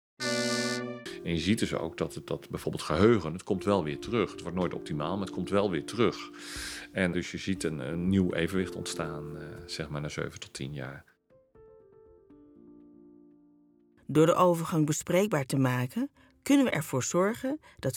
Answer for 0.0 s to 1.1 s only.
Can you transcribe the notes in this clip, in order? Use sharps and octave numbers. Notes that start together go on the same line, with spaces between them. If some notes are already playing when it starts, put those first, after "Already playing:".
B2 A#3 D4 D5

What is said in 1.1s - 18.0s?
En je ziet dus ook dat, het, dat bijvoorbeeld geheugen, het komt wel weer terug. Het wordt nooit optimaal, maar het komt wel weer terug. En dus je ziet een, een nieuw evenwicht ontstaan, uh, zeg maar na 7 tot 10 jaar. Door de overgang bespreekbaar te maken, kunnen we ervoor zorgen dat